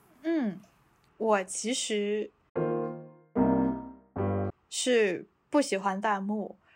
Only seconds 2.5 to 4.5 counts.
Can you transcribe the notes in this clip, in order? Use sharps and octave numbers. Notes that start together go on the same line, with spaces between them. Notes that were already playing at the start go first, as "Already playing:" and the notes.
D#3 A#3 F4 C5
C2 C3 G3 A#3 D#4
G1 G2 G3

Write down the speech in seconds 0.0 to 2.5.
嗯，我其实